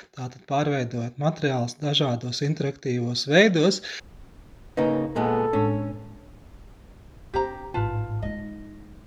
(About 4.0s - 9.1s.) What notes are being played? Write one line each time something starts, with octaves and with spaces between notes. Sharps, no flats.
C#3 A#3 D#4 B4
A#2 G#3 B3 A4
A2 G#3 C#4 D4
C4 D4 G4 C5 A#5
A1 G#2 F4 B4 A5
G#3 D#4 D#5